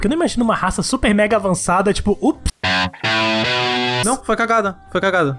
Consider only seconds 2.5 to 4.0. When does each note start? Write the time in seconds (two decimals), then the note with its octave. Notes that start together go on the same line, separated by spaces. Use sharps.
2.64 F#2
3.04 A2
3.44 B2